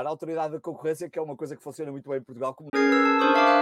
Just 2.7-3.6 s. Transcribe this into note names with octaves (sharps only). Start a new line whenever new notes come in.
C#4 G#4 A#4 G#6 C7
B4 E6
A5
D4 A#4 C5 C#6 D#6
E5 F5 A5 D6
F5 F#6